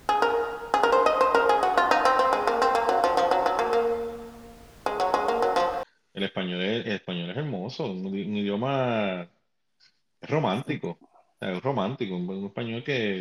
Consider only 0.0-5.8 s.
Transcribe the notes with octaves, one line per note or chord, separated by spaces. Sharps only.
G#4
A#4
G#4
A#4
C5
D#5
C5
A#4
G#4
F#4
F4
D#4
C4
C4
G#3
A#3
C4
A#3
F#3
F3
F3
F#3
F#3
A#3
A#3
G#3
F#3
G#3
A#3
F#3
F3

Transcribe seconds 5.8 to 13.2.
El español es, el español es hermoso, un, un idioma romántico. O sea, es romántico, un, un español que